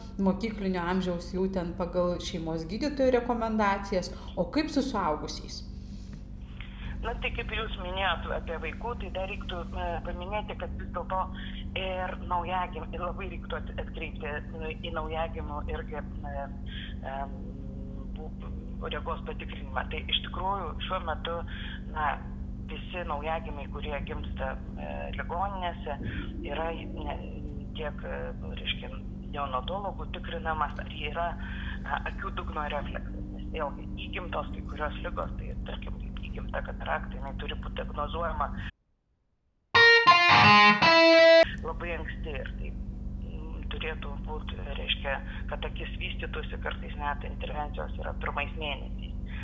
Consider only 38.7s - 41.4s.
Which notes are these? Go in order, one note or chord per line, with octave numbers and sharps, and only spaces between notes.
A#4
F4 F5
G#2 D3
G#3
E4 E5